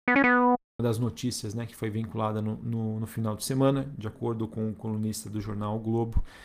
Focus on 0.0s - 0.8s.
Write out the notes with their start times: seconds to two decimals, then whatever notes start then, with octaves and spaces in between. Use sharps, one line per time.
0.08 B3
0.16 C#4
0.24 B3